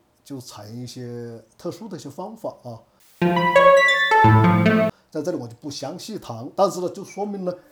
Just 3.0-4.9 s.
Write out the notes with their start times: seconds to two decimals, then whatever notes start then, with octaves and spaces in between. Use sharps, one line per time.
3.22 F3
3.36 B5
3.56 C#5
3.77 B6
3.88 A6
4.11 A4
4.24 A2
4.44 F3
4.66 A3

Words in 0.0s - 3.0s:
就采用一些特殊的一些方法啊，